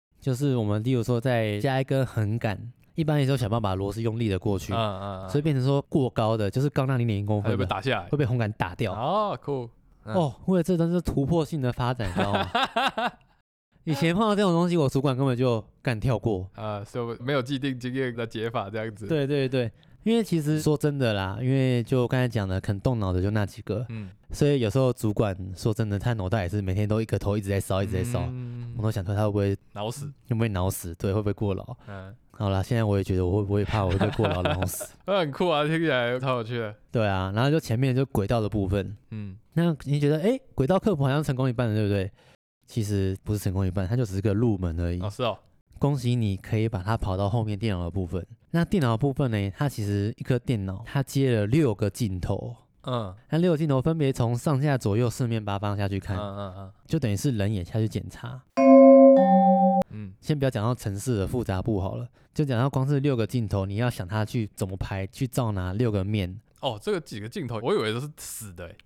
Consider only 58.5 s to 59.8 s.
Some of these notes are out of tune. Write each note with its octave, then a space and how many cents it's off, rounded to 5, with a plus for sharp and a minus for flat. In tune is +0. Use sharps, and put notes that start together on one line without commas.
C4 +0 C#5 -30 F5 -40
F#3 +35 C#5 -25 G5 +0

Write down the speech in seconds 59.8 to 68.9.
嗯先不要讲到城市的复杂度好了，就讲到光是六个镜头，你要想它去怎么拍，去照哪六个面。哦，这个几个镜头，我以为都是死的欸。